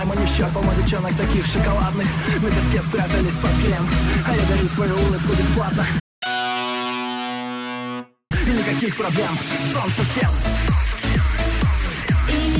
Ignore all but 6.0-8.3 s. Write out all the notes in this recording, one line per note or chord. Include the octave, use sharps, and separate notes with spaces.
B2 F#5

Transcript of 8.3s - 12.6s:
И никаких проблем, солнце всем. И